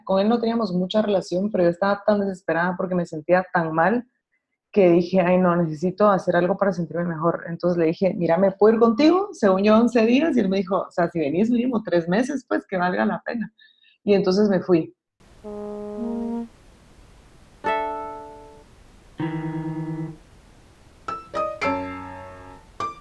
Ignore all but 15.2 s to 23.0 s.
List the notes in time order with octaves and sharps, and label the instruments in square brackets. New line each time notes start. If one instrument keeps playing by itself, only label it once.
[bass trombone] G#3
[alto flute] A#3
[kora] D4 A4 E5
[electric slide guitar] D#3 E3
[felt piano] E6
D5 D#5 D#6
F#2 C#5 A5 E6 C7 D7
D6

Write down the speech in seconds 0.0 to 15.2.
Con él no teníamos mucha relación, pero yo estaba tan desesperada porque me sentía tan mal que dije, ay no, necesito hacer algo para sentirme mejor. Entonces le dije, mira, ¿me puedo ir contigo? Según yo, 11 días. Y él me dijo, o sea, si venís mínimo tres meses, pues que valga la pena. Y entonces me fui.